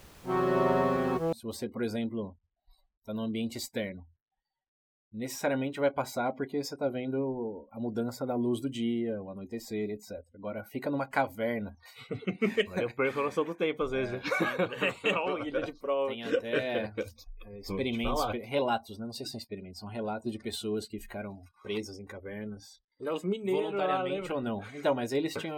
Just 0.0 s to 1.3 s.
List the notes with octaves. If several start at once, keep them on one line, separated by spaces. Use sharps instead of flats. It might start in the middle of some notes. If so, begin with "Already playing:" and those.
E2 C3 F#3 C4 F#4
E3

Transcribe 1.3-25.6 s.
se você, por exemplo, está num ambiente externo. Necessariamente vai passar porque você está vendo a mudança da luz do dia, o anoitecer, etc. Agora, fica numa caverna. Eu perco a noção do tempo, às vezes. né? Ó, ilha de prova. Tem até é, experimentos, relatos, né? Não sei se são experimentos, são relatos de pessoas que ficaram presas em cavernas, Né, Os mineiros voluntariamente ou não. Então, mas eles tinham